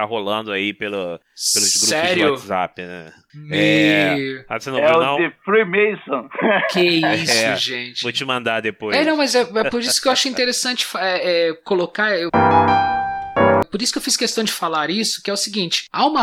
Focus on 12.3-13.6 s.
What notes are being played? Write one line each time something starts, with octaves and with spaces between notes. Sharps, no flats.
G2 E3 G3 A#3 G5
G#5
G5
G2 E3 G3 A#3 C#5